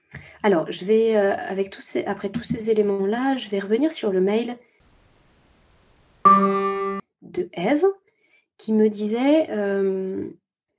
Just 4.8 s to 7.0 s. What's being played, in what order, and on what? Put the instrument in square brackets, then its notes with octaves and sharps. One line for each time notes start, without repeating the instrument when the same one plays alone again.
[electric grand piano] G3 [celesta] D6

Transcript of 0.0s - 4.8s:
Alors, je vais, euh, avec après tous ces éléments-là, je vais revenir sur le mail